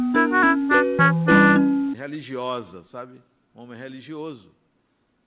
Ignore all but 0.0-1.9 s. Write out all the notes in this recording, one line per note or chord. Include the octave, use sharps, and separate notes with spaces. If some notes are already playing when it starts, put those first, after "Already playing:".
Already playing: B3
D4 E4 A#4
F#4
C#4 E4
D4 F#4 B4
E3 C#4
G3 C#4 D4 E4 B4
C#4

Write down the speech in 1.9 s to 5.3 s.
religiosa, sabe? Um homem religioso.